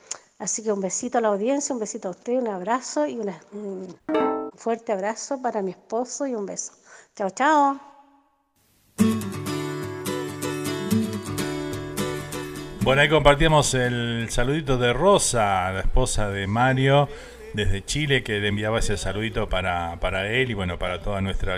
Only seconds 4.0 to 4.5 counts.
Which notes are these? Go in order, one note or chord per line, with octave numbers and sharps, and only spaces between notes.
D#4
A4
C4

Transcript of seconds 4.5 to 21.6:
fuerte abrazo para mi esposo y un beso. Chao, chao. Bueno, ahí compartíamos el saludito de Rosa, la esposa de Mario, desde Chile, que le enviaba ese saludito para, para él y bueno, para toda nuestra